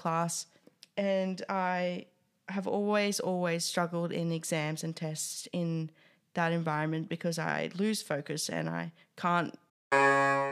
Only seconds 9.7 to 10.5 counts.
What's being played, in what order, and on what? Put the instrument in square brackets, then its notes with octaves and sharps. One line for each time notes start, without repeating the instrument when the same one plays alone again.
[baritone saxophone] C#3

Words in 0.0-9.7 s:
class. And I have always, always struggled in exams and tests in that environment because I lose focus and I can't.